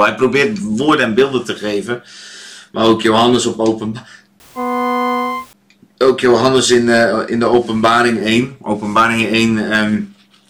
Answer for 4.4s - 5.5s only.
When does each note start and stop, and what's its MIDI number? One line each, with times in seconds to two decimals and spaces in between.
4.57 5.42 59
4.57 5.41 84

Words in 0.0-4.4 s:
Hij probeert woorden en beelden te geven. Maar ook Johannes op open,